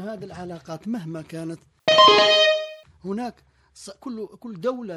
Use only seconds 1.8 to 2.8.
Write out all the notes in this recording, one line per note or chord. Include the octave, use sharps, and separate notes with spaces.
D#5
C6
G#4
D#5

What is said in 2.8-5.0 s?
هناك كل كل دولة